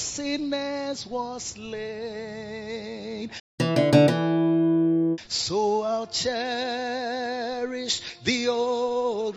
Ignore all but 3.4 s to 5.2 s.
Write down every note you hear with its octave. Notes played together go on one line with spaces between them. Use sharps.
E3
D3
D3
E3